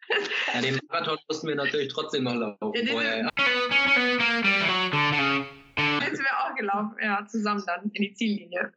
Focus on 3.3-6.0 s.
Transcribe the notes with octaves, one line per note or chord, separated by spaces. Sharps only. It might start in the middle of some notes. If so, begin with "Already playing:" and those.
C#4
B3
C#4
C#4
B3
A#3
G3
E3
F#3
D3
D3
C#3
D3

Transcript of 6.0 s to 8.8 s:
sind wir auch gelaufen, ja, zusammen dann in die Ziellinie.